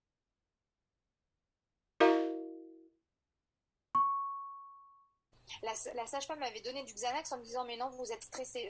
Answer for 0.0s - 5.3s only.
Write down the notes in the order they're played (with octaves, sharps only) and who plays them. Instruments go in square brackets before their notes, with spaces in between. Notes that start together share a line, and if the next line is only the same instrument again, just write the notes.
[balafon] E4 F#4 A#4 D#5 F5 A#5
[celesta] C#6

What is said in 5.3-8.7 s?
La, la sage-femme m'avait donné du Xanax en me disant mais non vous êtes stressée.